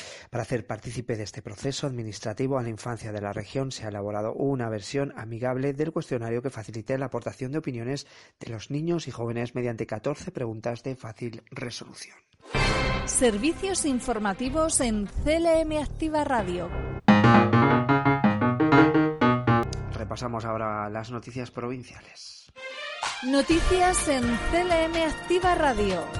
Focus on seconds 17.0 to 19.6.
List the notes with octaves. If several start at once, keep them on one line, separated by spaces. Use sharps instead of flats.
G#2
A#2
G#2
A#2
C#3
B2
C#3
C#3
G#2
B2
D#3
C#3
D#3
D#3
B2
A#2